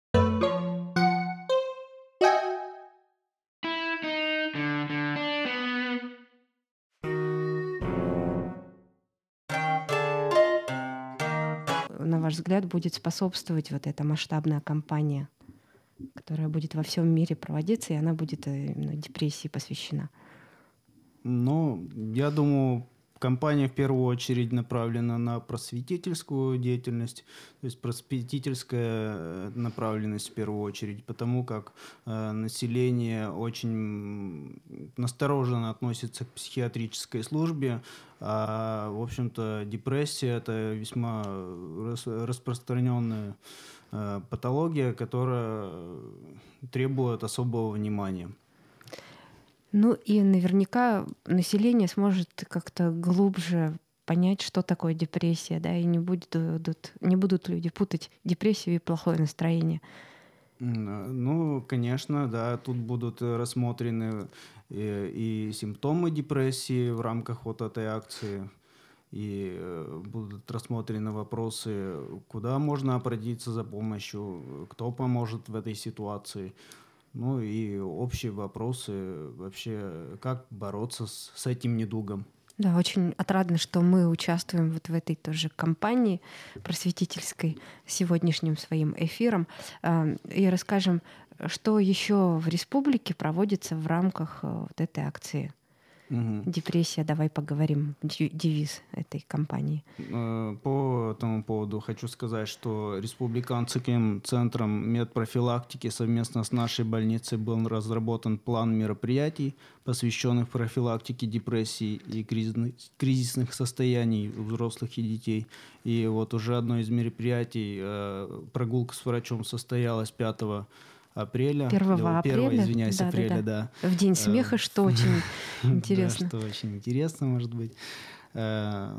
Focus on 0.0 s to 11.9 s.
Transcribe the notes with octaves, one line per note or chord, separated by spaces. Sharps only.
F#2 A3 B4
F3 C#5
F3 F#5 C#7
C5
F#4 D#5 E5 G5 G#5
E4
D#4
D3
D3
D4
B3
D#3 F#4
E1 F2 A2 C#3 F#3
D#3 C#4 G5
D3 G#4 A5
F4 D#5
C3
D#3 A#3
E3 C#4 G#4 B4